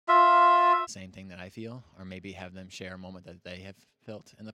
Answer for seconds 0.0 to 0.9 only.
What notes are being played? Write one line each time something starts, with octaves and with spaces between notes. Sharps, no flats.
F4 E5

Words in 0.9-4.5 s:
same thing that I feel, or maybe have them share a moment that they have felt in the